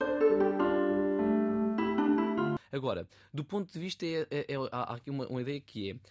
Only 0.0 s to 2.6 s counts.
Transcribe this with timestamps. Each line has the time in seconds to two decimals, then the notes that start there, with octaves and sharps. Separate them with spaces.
0.01 D4 C5
0.21 A4
0.30 G3
0.40 G4
0.59 D4 F4
0.89 G3
1.19 A3
1.49 A3
1.78 E4 G4
1.98 D4
2.07 A3
2.18 E4
2.37 D3 F4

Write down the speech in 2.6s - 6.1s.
Agora, do ponto de vista, é, é, é, há aqui uma, uma, ideia que é: